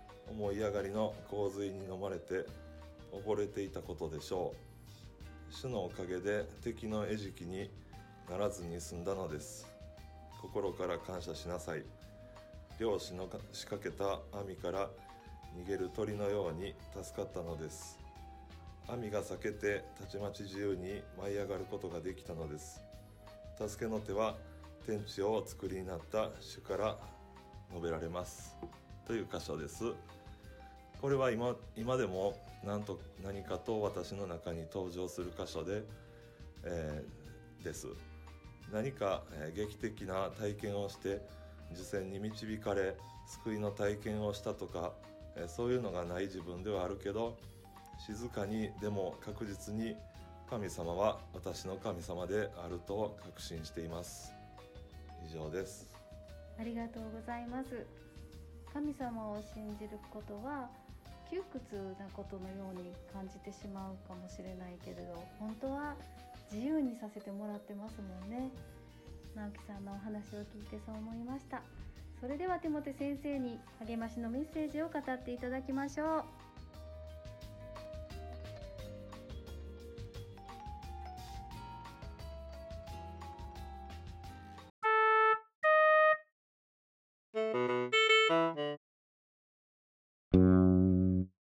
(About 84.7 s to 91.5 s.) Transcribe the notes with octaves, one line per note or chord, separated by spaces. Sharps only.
A4
D#5
A3
B2
B2
A4
A4
E3
D3
F#2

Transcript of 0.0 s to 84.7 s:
思い上がりの洪水に飲まれて溺れていたことでしょう。主のおかげで敵の餌食にならずに済んだのです。心から感謝しなさい。漁師の仕掛けた網から逃げる鳥のように助かったのです。網が裂けてたちまち自由に舞い上がることができたのです。助けの手は天地をお作りになった主から述べられます。という箇所です。これは今今でも何と何かと私の中に登場する箇所で、えーです。何か、えー劇的な体験をして受選に導かれ救いの体験をしたとか、えそういうのがない自分ではあるけど静かにでも確実に神様は私の神様であると確信しています。以上です。ありがとうございます。神様を信じることは窮屈なことのように感じてしまうかもしれないけれど本当は自由にさせてもらってますもんね。直樹さんのお話を聞いてそう思いました。それではテモテ先生に励ましのメッセージを語っていただきましょう